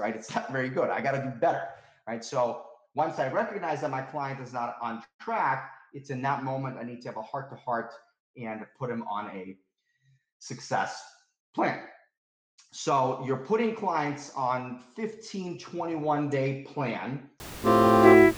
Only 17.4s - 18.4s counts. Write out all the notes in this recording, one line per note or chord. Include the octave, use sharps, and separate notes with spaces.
A2 C4 F4 G4
E4 F#4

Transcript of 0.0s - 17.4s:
right? It's not very good. I got to do better, right? So once I recognize that my client is not on track, it's in that moment I need to have a heart to heart and put him on a success plan. So you're putting clients on 15, 21 day plan